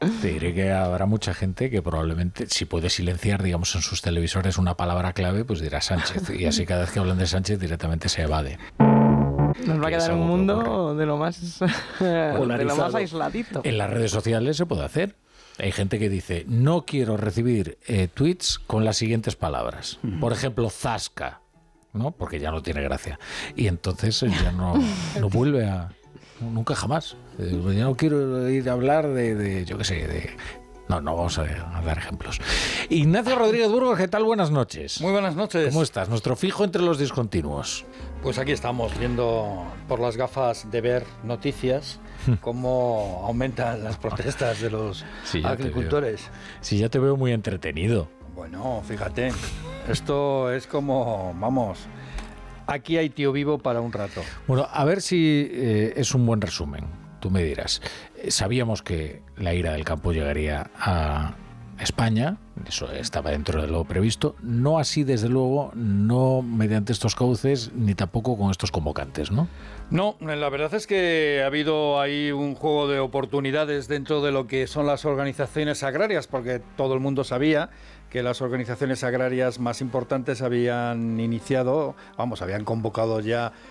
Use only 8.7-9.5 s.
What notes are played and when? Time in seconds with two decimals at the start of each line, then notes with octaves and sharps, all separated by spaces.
8.80 C#3 A3
9.09 C#2
9.38 D3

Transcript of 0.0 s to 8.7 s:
Te diré que habrá mucha gente que probablemente, si puede silenciar, digamos, en sus televisores una palabra clave, pues dirá Sánchez. Y así cada vez que hablan de Sánchez directamente se evade.